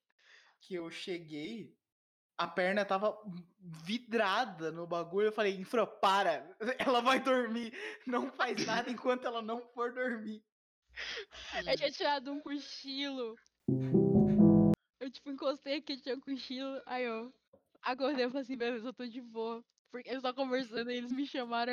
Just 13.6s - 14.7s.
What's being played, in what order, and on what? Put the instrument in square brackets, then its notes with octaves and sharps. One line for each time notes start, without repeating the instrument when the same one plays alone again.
[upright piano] C3
E3 G3
G#1
G#2 E3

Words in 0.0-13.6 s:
que eu cheguei, a perna tava vidrada no bagulho. Eu falei, Infra, para! Ela vai dormir. Não faz nada enquanto ela não for dormir. Eu tinha tirado um cochilo.